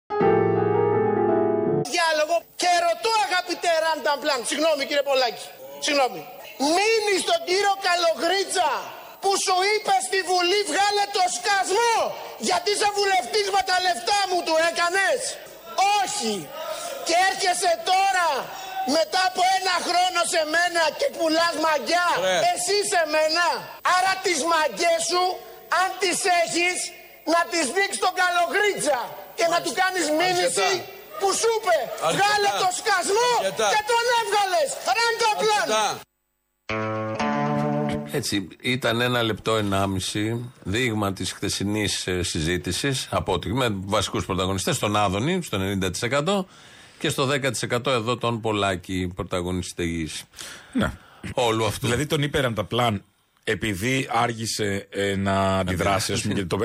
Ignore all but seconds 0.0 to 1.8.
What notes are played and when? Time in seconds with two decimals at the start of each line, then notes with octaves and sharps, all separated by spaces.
0.10 G#4
0.20 A2 F3 A#3 G4 A4
0.55 F#4 G#4
0.74 G#4 A#4
0.92 B2 G#3 G4 A4
1.04 F#4 G#4
1.16 F4 G4
1.28 E4 F#4
1.63 D3 F3 A3